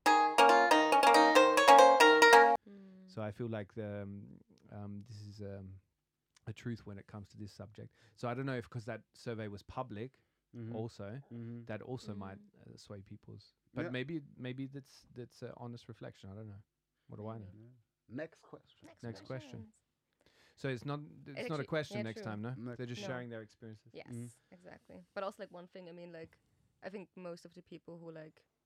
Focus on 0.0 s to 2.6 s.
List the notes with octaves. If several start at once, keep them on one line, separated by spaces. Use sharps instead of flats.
D#3 G#4
A#3 C#4
F4
D#3 D#4
C#4
A#3 C#4
D#4
D#3 C5
C#5
A#3 C#4
C5
D#3 A#4
A#4
A#3 C#4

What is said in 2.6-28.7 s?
Mm. So I feel like the um, um, this is um, a truth when it comes to this subject. So I don't know if because that survey was public Mhm. also Mhm. that also Mm. might uh, sway people's. But Yeah. maybe maybe that's that's an honest reflection. I don't know. What do I know? Yeah. Next question. Next question. questions. So it's not it's not a question yeah, next true. time, no? Next- They're just No. sharing their experiences. Yes, Mm. exactly. But also like one thing, I mean, like I think most of the people who like